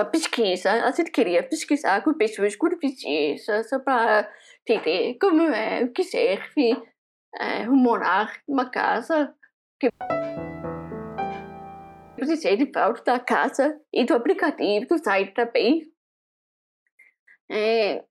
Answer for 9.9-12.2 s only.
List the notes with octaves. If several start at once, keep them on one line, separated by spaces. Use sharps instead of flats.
F#5
D3 E5
E2
E2
A3
G3 G5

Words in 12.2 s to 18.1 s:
você sente falta da casa e do aplicativo do site também é,